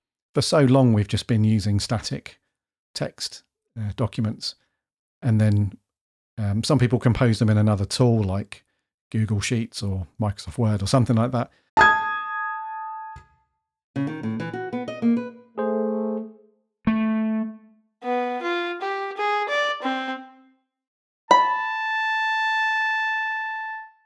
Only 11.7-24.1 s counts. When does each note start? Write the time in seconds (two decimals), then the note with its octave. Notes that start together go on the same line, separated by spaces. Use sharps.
11.77 A5 D#6 G#6
13.96 C#3
14.07 D#3
14.23 A2
14.40 E3
14.53 F#4
14.73 B3
14.88 D#5
15.02 A#3
15.17 B4
15.58 A3 G#4 C5
16.87 A3
18.04 B3
18.42 F4
18.81 G4
19.17 G#4
19.49 D5
19.82 C4
21.31 A5 B5